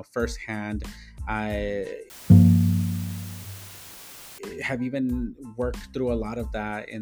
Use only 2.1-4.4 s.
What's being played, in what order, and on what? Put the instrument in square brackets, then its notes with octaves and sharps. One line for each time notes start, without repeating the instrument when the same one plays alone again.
[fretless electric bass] G2 F3 A#3